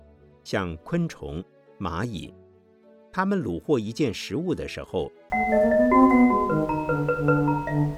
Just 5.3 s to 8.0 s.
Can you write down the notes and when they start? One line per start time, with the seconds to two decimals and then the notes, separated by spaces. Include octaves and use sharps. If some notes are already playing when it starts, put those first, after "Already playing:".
5.32 A3 F#5
5.47 A3
5.52 D#5
5.62 A#3
5.71 D#5
5.77 B3
5.91 C4 F#4
6.11 B3 F#5
6.30 G#3 F#4
6.50 D#3 B4
6.69 D#3 A#5
6.89 D3 B4
7.09 B4
7.16 D3
7.28 B4
7.48 A#5
7.67 D3 E5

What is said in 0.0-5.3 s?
像昆虫、蚂蚁，它们虏获一件食物的时候，